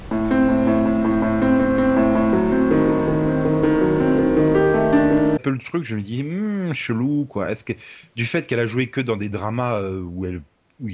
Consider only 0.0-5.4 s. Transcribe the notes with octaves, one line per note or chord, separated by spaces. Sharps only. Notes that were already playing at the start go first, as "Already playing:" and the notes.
A2
C4
A2
A2
A2
A2
A2
C4
C4
C4
A2
A2
F#3
C4
D#3
D#3
D#3
C4
D#3
D#3
F#3
C4
D#3
D#3
G4
A3
D4
D#3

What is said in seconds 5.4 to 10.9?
peu le truc, je me dis, hmm, chelou, quoi. Est-ce que, du fait qu'elle a joué que dans des dramas euh, où elle, où il